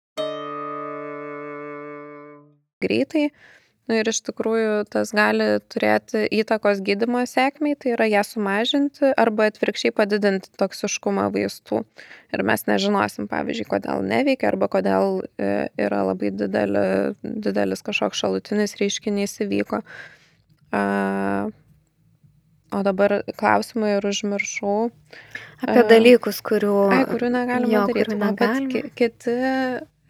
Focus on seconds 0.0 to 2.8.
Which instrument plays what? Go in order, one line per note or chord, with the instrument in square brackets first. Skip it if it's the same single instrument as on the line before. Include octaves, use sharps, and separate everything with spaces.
[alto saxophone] D3 [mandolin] D#5